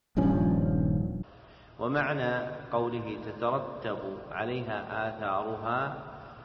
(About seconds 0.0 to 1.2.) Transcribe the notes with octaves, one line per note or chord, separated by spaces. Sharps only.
D#1 G2 F3 C#4